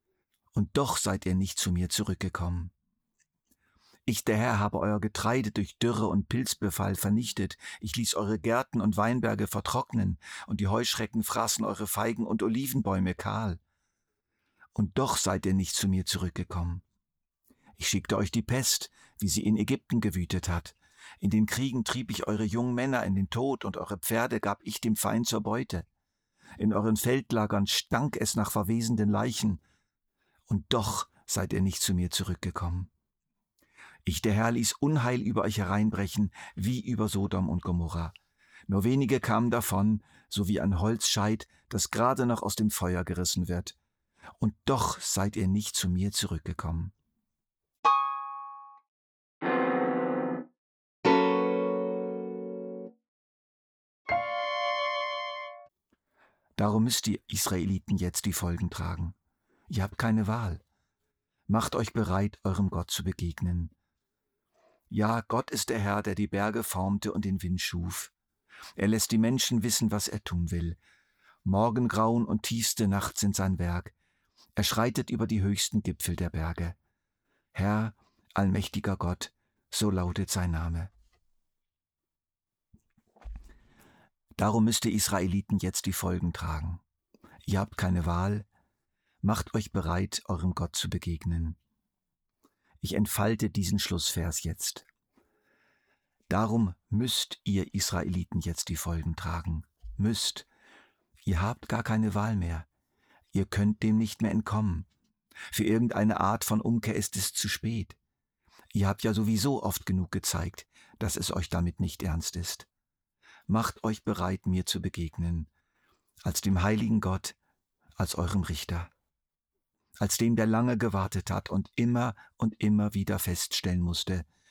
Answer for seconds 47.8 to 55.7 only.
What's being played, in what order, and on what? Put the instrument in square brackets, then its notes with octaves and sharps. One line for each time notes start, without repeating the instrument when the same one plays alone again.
[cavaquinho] G#5 C#6 D#6
[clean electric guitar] D#3 F3 F#3 B3 C4 F4
[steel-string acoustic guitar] F#3 A#3 C#4 F#4 A4 B4
[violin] D5 C#6 [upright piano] F5 C7 [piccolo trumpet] C6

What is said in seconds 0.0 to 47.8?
Und doch seid ihr nicht zu mir zurückgekommen. Ich, der Herr, habe euer Getreide durch Dürre und Pilzbefall vernichtet. Ich ließ eure Gärten und Weinberge vertrocknen, und die Heuschrecken fraßen eure Feigen und Olivenbäume kahl. Und doch seid ihr nicht zu mir zurückgekommen. Ich schickte euch die Pest, wie sie in Ägypten gewütet hat. In den Kriegen trieb ich eure jungen Männer in den Tod und eure Pferde gab ich dem Feind zur Beute. In euren Feldlagern stank es nach verwesenden Leichen. Und doch seid ihr nicht zu mir zurückgekommen. Ich, der Herr, ließ Unheil über euch hereinbrechen, wie über Sodom und Gomorra. Nur wenige kamen davon, so wie ein Holzscheit, das gerade noch aus dem Feuer gerissen wird. Und doch seid ihr nicht zu mir zurückgekommen.